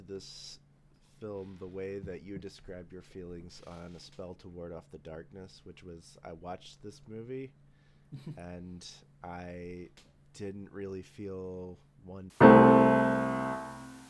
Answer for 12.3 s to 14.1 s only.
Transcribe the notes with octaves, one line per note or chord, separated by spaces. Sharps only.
C2 A3 C4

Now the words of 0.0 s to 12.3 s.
this film the way that you described your feelings on A Spell to Ward Off the Darkness, which was I watched this movie and I didn't really feel one